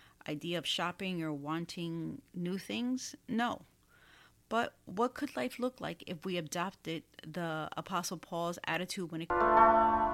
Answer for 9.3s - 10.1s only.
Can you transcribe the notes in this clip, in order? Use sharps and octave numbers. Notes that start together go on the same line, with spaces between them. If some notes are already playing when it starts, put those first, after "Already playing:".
Already playing: D4 F4 B4
A3
A3